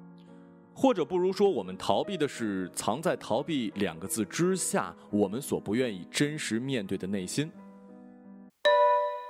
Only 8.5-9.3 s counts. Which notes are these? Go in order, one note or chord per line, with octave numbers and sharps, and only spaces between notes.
B4 D5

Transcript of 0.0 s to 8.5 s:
或者不如说，我们逃避的是藏在“逃避”两个字之下，我们所不愿意真实面对的内心。